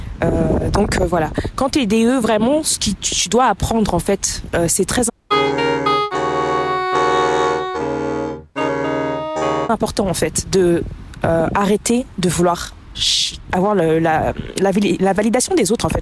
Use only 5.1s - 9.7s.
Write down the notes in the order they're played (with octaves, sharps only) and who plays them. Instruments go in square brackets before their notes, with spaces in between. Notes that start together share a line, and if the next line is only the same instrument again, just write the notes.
[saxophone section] D#2 C#3 G#4
A#4
G#4
D#2 C#3 F#4
D#2 C#3
D#2 C#3
D#2 C#3 D#4
C#4
D#4
D#2 C#3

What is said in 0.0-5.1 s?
donc euh, voilà. Quand tu es DE vraiment ce qui tu dois apprendre en fait euh, c'est très